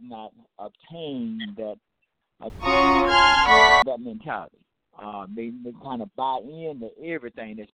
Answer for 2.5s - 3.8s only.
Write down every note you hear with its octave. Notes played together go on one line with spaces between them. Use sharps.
C#4 F4 F#4 A#5 C#6 D#6
G#5 A5 C6 F6 G#6
A3 D5 F#5 B5 C#6 B6